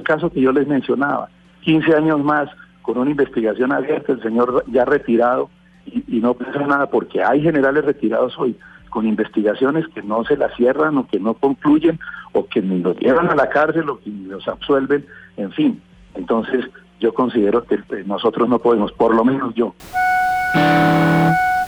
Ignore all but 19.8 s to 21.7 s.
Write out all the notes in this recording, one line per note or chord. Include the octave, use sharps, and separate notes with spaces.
F#5
E3 D4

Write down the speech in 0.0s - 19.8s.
caso que yo les mencionaba, 15 años más con una investigación abierta, el señor ya retirado y, no pasa nada, porque hay generales retirados hoy con investigaciones que no se las cierran o que no concluyen o que ni los llevan a la cárcel o que ni los absuelven, en fin. Entonces, yo considero que eh, nosotros no podemos, por lo menos yo,